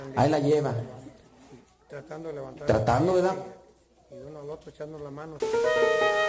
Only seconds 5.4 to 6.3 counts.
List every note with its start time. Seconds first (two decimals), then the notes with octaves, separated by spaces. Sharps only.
5.42 A4
5.53 A#4
5.64 B4 D#5
5.76 A#4
5.82 A4
6.01 G#4